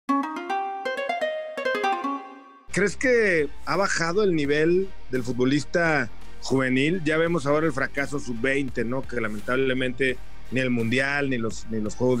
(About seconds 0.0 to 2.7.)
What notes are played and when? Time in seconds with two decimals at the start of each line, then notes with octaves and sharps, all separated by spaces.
0.09 C#4
0.23 D#4
0.36 F4
0.50 G4
0.85 C5
0.97 C#5
1.09 F5
1.21 D#5
1.57 C#5
1.65 C5
1.75 G#4
1.84 G4
1.92 F4
2.04 C#4